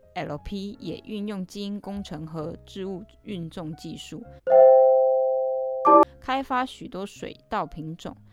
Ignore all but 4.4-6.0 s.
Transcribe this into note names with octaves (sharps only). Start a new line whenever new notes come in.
C5 E5 G5
E4 G4 D5 A5 D6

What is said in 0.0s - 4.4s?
LP 也运用基因工程和植物运种技术，